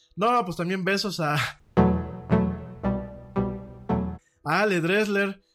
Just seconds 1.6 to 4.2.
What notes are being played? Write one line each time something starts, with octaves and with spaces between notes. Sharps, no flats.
E2 B2 F#3 A3
E2 B2 F#3 A3
C2 B2 G3
C2 B2 G3
E2 B2 F#3 A3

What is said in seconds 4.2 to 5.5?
a Ale Dressler.